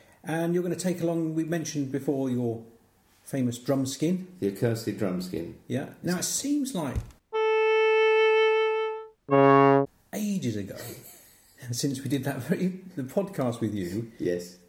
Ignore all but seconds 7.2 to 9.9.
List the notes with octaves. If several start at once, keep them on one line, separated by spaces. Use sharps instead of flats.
A4
C#3 C#5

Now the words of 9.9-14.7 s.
ages ago since we did that very the podcast with you Yes.